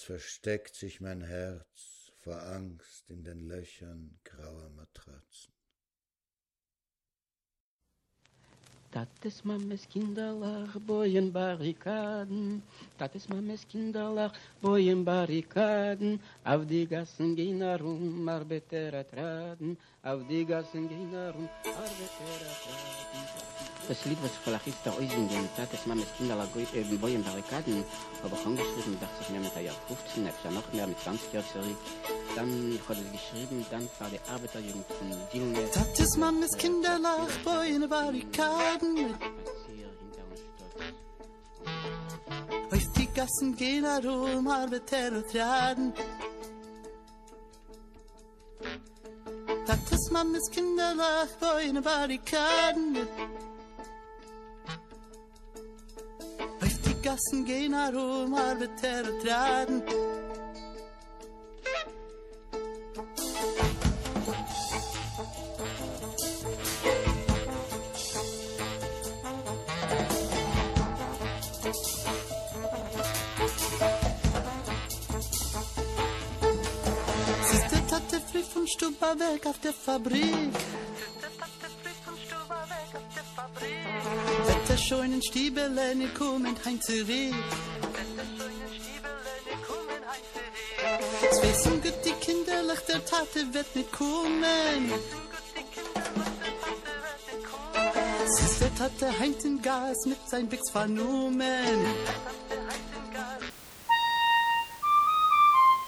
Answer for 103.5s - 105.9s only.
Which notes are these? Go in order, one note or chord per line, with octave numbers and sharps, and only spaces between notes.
A#5
D6
D#6
D6
C6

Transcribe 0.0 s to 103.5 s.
versteckt sich mein Herz vor Angst in den Löchern grauer Matratzen. Tates Mames Kinderlach bojen Barrikaden, Tates Mames Kinderlach bojen Barrikaden, auf die Gassen gehen herum, Arbeiter traden, auf die Gassen gehen herum, Arbeiter traden. Das Lied, was vielleicht ist, der Oisingen, Tates Mames Kinderlach äh, bojen Barrikaden, habe ich angeschrieben, dachte ich mir mit der Jahr 15, habe ich ja noch mehr mit 20 Jahren zurück. Dann es geschrieben, dann war die Arbeiterjugend von Dilne. Tates Mammes Kinderlach, Beine Barrikaden. Hier hinter uns stolz. Auf die Gassen gehen herum, Arbeiter und Traden. Tates Mammes Kinderlach, Beine Barrikaden. Auf die Gassen gehen herum, Arbeiter und Traden. Weg auf der Fabrik. Wetter schon in Stiebelein, ich komm in Heim zurück. Zwei sind gut die Kinderlach, der Tate wird nicht kommen. Sister Tate heint in Gas mit sein Bix vernommen.